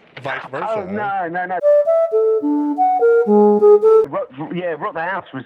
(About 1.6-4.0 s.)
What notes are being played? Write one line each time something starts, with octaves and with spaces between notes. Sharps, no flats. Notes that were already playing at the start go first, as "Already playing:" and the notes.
D5
E5
A4
D4
F#5
A#4
G#3
G#4
A4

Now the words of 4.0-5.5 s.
Rock, yeah, "Rock the House" was.